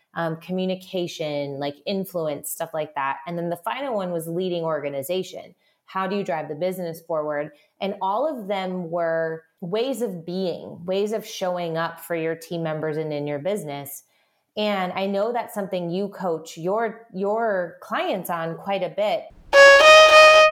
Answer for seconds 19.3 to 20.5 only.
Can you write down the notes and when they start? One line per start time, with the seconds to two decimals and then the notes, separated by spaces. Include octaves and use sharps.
19.54 C#5
19.83 D#5
20.13 D#5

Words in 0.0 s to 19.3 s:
um, communication, like influence, stuff like that. And then the final one was leading organization. How do you drive the business forward? And all of them were ways of being, ways of showing up for your team members and in your business. And I know that's something you coach your your clients on quite a bit.